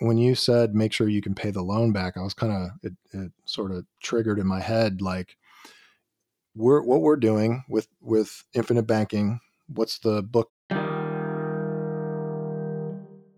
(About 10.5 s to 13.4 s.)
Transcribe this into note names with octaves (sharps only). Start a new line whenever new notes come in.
D#3 G3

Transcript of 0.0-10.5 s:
when you said make sure you can pay the loan back, I was kind of it, it sort of triggered in my head like we're what we're doing with with infinite banking. What's the book